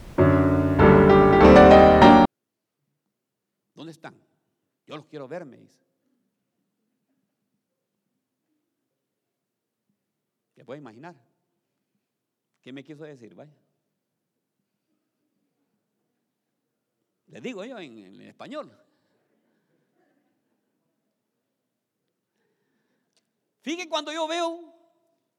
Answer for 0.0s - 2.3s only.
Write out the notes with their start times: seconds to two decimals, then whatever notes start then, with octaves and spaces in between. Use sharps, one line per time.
0.18 F#2 D3 F#3
0.79 F#1 F#2 D3 G3 A4
1.09 G4
1.33 G4
1.40 D#2 D#3 G3 C4 A4
1.56 D5 F#5
1.71 D#5 G5
2.02 F#3 A#3 D4 G5 A#5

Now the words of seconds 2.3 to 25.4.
¿Dónde están? Yo los quiero ver, me dice. ¿Qué puede imaginar? ¿Qué me quiso decir? Vaya. Le digo yo en, en español. Fíjate cuando yo veo